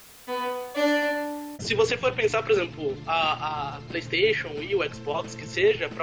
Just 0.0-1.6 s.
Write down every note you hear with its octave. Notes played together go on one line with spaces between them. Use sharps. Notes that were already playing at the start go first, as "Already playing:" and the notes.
B3
D4